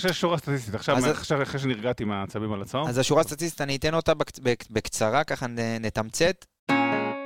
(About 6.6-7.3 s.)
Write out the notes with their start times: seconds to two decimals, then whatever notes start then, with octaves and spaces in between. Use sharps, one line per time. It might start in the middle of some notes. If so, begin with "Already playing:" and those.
6.69 A#2 C#4
6.92 G#3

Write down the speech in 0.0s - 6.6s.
יש שורה סטטיסטית, עכשיו אז- עכשיו אחרי שנרגעתי מהעצבים על הצהוב. אז השורה הסטטיסטית, אני אתן אותה בק- בק- בקצרה, ככה נ- נתמצת,